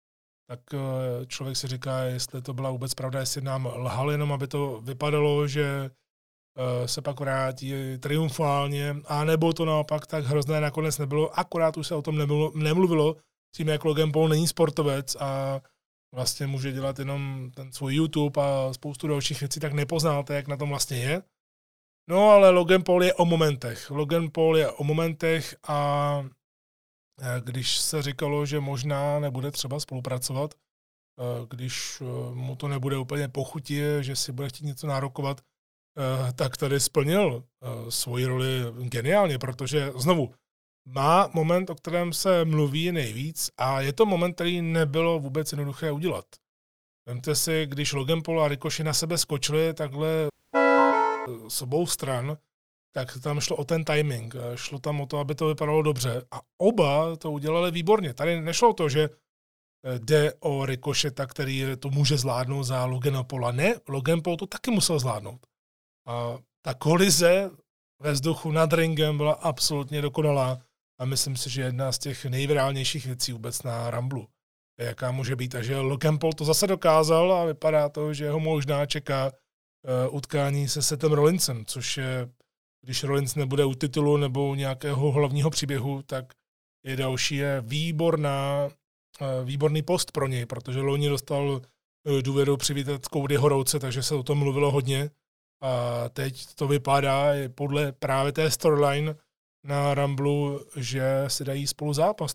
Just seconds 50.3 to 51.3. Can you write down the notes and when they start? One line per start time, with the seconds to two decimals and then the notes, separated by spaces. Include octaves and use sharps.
50.54 C#4 B4 E5
50.78 A#5 C6
50.92 A4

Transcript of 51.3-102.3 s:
s obou stran, tak tam šlo o ten timing, šlo tam o to, aby to vypadalo dobře a oba to udělali výborně. Tady nešlo o to, že eh, jde o Rikošeta, který to může zvládnout za Logana Paula. Ne, Logan Paul to taky musel zvládnout. A ta kolize ve vzduchu nad ringem byla absolutně dokonalá a myslím si, že jedna z těch nejvirálnějších věcí vůbec na Ramblu, jaká může být. Takže Logan Paul to zase dokázal a vypadá to, že ho možná čeká uh, utkání se Setem Rollinsem, což je, když Rollins nebude u titulu nebo u nějakého hlavního příběhu, tak je další je výborná, uh, výborný post pro něj, protože Loni dostal uh, důvěru přivítat Cody Horouce, takže se o tom mluvilo hodně. A teď to vypadá podle právě té storyline, na Ramblu, že si dají spolu zápas.